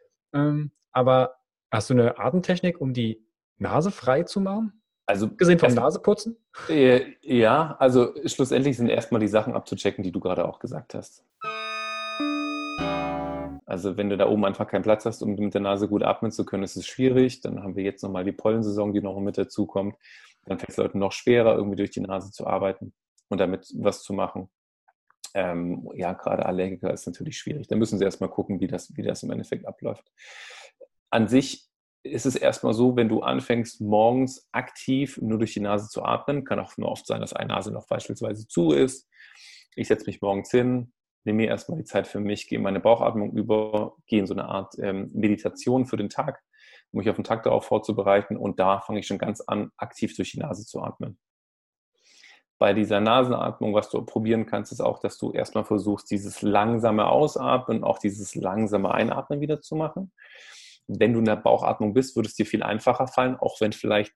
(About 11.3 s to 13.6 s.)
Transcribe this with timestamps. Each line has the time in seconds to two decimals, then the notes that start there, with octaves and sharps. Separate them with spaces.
11.44 A3 D#6
12.20 D4
12.78 D2 E3 G3 C#4 F#5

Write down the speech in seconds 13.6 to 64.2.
Also wenn du da oben einfach keinen Platz hast, um mit der Nase gut atmen zu können, ist es schwierig. Dann haben wir jetzt nochmal die Pollensaison, die noch mit dazu kommt. Dann fällt es Leuten noch schwerer, irgendwie durch die Nase zu arbeiten und damit was zu machen. Ähm, ja, gerade Allergiker ist natürlich schwierig. Da müssen sie erstmal gucken, wie das, wie das im Endeffekt abläuft. An sich ist es erstmal so, wenn du anfängst, morgens aktiv nur durch die Nase zu atmen, kann auch nur oft sein, dass eine Nase noch beispielsweise zu ist. Ich setze mich morgens hin, nehme mir erstmal die Zeit für mich, gehe in meine Bauchatmung über, gehe in so eine Art ähm, Meditation für den Tag, um mich auf den Tag darauf vorzubereiten und da fange ich schon ganz an, aktiv durch die Nase zu atmen bei dieser Nasenatmung, was du probieren kannst, ist auch, dass du erstmal versuchst, dieses langsame Ausatmen, auch dieses langsame Einatmen wieder zu machen. Wenn du in der Bauchatmung bist, würde es dir viel einfacher fallen, auch wenn vielleicht